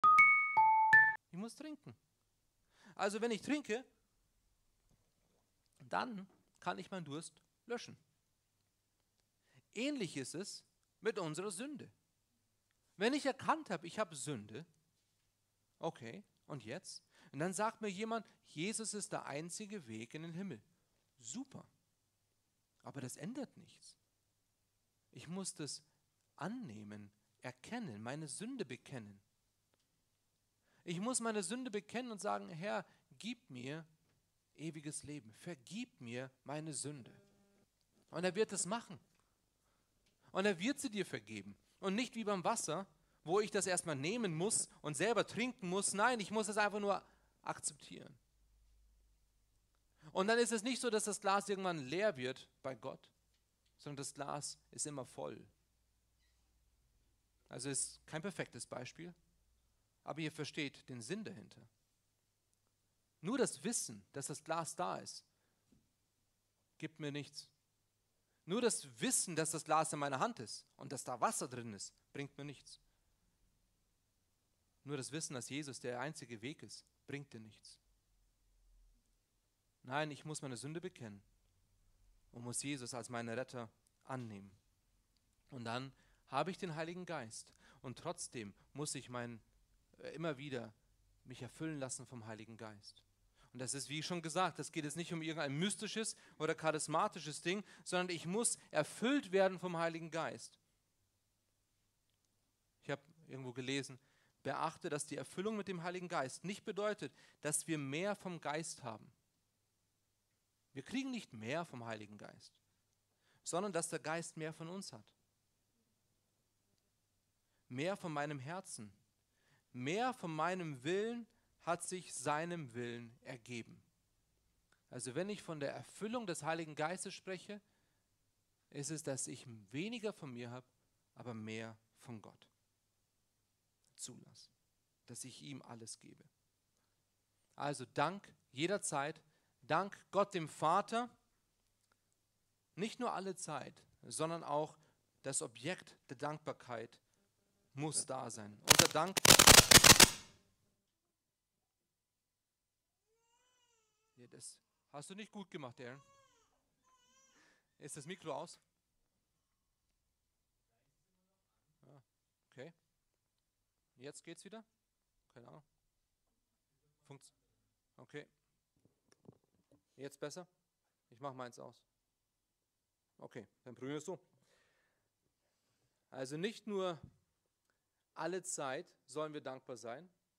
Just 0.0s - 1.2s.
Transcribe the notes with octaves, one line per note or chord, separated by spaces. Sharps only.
D#6
C#7
A5
A6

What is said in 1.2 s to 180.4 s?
Ich muss trinken. Also wenn ich trinke, dann kann ich meinen Durst löschen. Ähnlich ist es mit unserer Sünde. Wenn ich erkannt habe, ich habe Sünde, okay, und jetzt? Und dann sagt mir jemand, Jesus ist der einzige Weg in den Himmel. Super. Aber das ändert nichts. Ich muss das annehmen, erkennen, meine Sünde bekennen. Ich muss meine Sünde bekennen und sagen, Herr, gib mir ewiges Leben. Vergib mir meine Sünde. Und er wird es machen. Und er wird sie dir vergeben. Und nicht wie beim Wasser, wo ich das erstmal nehmen muss und selber trinken muss. Nein, ich muss es einfach nur akzeptieren. Und dann ist es nicht so, dass das Glas irgendwann leer wird bei Gott, sondern das Glas ist immer voll. Also ist kein perfektes Beispiel, aber ihr versteht den Sinn dahinter. Nur das Wissen, dass das Glas da ist, gibt mir nichts. Nur das Wissen, dass das Glas in meiner Hand ist und dass da Wasser drin ist, bringt mir nichts. Nur das Wissen, dass Jesus der einzige Weg ist, bringt dir nichts. Nein, ich muss meine Sünde bekennen und muss Jesus als meinen Retter annehmen. Und dann habe ich den Heiligen Geist und trotzdem muss ich mein, äh, immer wieder mich erfüllen lassen vom Heiligen Geist. Und das ist, wie schon gesagt, das geht jetzt nicht um irgendein mystisches oder charismatisches Ding, sondern ich muss erfüllt werden vom Heiligen Geist. Ich habe irgendwo gelesen, beachte, dass die Erfüllung mit dem Heiligen Geist nicht bedeutet, dass wir mehr vom Geist haben. Wir kriegen nicht mehr vom Heiligen Geist, sondern dass der Geist mehr von uns hat. Mehr von meinem Herzen, mehr von meinem Willen hat sich seinem Willen ergeben. Also wenn ich von der Erfüllung des Heiligen Geistes spreche, ist es, dass ich weniger von mir habe, aber mehr von Gott zulasse, dass ich ihm alles gebe. Also Dank jederzeit, Dank Gott dem Vater, nicht nur alle Zeit, sondern auch das Objekt der Dankbarkeit muss da sein. Unser Dank. Ja, das hast du nicht gut gemacht, Aaron. Ist das Mikro aus? Ja, okay. Jetzt geht's wieder? Keine Ahnung. Funkt. Okay. Jetzt besser? Ich mache meins aus. Okay, dann es so. Also nicht nur alle Zeit sollen wir dankbar sein,